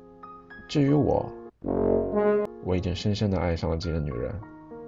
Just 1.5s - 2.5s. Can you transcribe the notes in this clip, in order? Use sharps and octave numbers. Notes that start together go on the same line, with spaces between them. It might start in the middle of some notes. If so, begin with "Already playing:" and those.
F#1
G#3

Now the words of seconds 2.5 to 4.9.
我已经深深的爱上了这个女人。